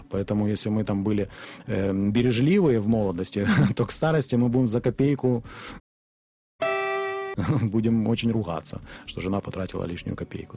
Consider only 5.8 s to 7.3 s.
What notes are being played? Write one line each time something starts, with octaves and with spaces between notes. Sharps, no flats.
G4 E5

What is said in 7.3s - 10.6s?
будем очень ругаться, что жена потратила лишнюю копейку.